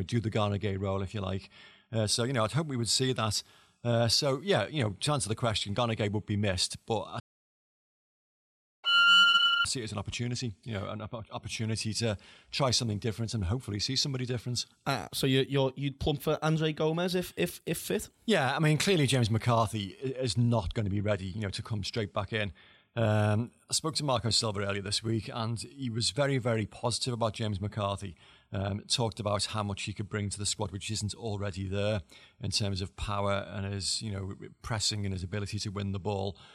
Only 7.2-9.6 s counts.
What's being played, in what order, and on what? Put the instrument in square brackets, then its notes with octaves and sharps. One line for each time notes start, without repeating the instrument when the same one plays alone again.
[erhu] F6 [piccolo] F#7